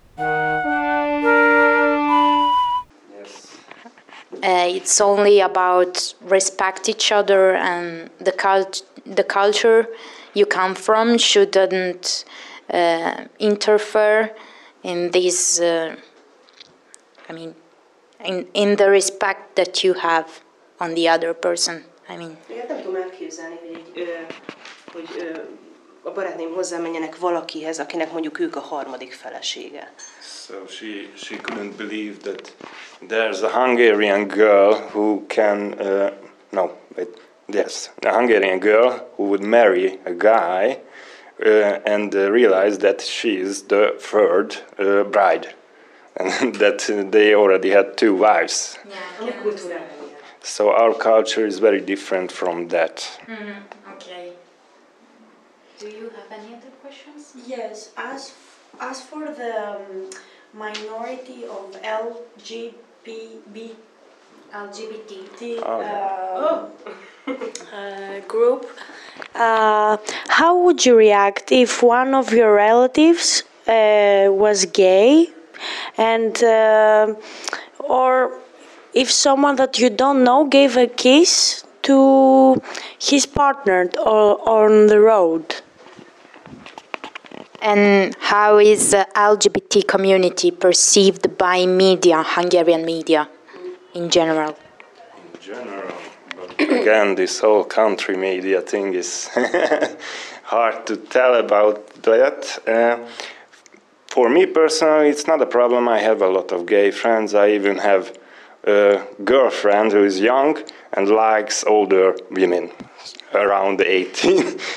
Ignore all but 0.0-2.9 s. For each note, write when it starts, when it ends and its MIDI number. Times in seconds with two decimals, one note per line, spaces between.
0.18 0.56 51
0.18 1.02 78
0.65 2.49 62
1.23 1.93 70
2.09 2.77 83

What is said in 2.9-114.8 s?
Yes. Uh, it's only about respect each other and the cult the culture you come from shouldn't uh, interfere in this uh, i mean in, in the respect that you have on the other person i mean A barátnőim hozzámenjenek valakihez, akinek mondjuk ők a harmadik felesége. So she she couldn't believe that there's a Hungarian girl who can uh, no wait yes a Hungarian girl who would marry a guy uh, and uh, realize that she's the third uh, bride and that they already had two wives. Kultúrában ilyen. So our culture is very different from that. okay do you have any other questions Yes, as as for the um, minority of LGBTQ lgbt Oh. uh, uh, group, uh, how would you react if one of your relatives uh, was gay, and uh, or if someone that you don't know gave a kiss to his partner or on the road? And how is the LGBT community perceived by media, Hungarian media in general? in general. But again, this whole country media thing is hard to tell about that. Uh, for me personally, it's not a problem. I have a lot of gay friends. I even have a girlfriend who is young and likes older women around 80,